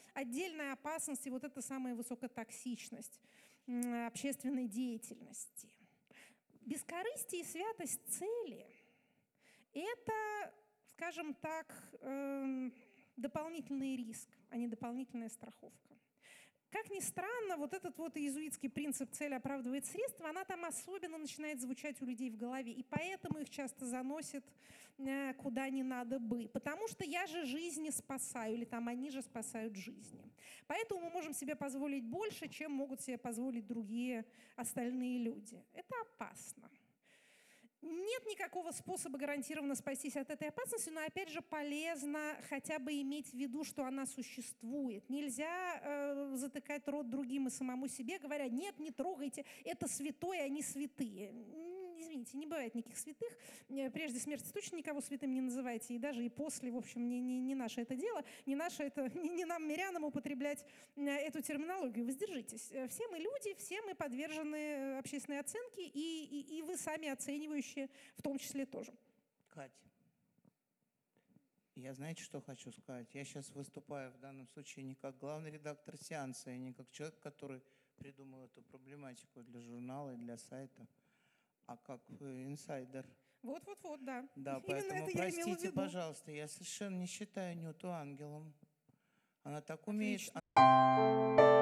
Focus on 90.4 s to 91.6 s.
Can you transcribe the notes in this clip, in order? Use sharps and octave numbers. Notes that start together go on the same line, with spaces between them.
C3 G5 C6
A3
C3 A4 D5